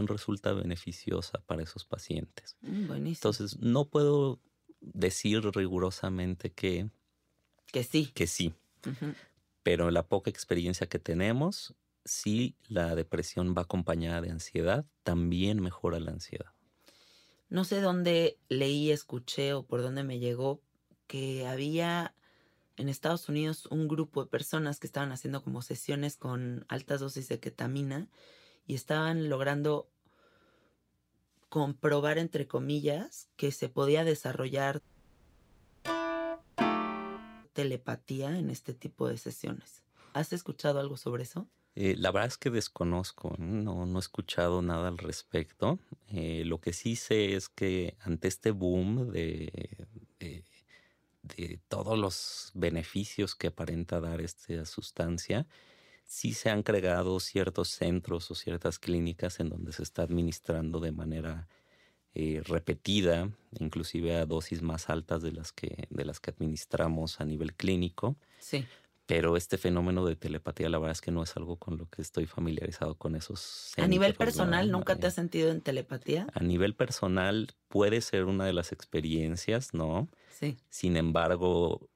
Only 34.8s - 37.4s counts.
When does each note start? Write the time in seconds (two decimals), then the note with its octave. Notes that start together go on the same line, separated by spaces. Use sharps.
35.85 D4 E4 D5
36.58 F#3 A3 D#4 F4 G4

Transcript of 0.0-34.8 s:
resulta beneficiosa para esos pacientes. Mm, Entonces, no puedo decir rigurosamente que... Que sí. Que sí. Pero la poca experiencia que tenemos, si la depresión va acompañada de ansiedad, también mejora la ansiedad. No sé dónde leí, escuché o por dónde me llegó que había en Estados Unidos un grupo de personas que estaban haciendo como sesiones con altas dosis de ketamina y estaban logrando comprobar, entre comillas, que se podía desarrollar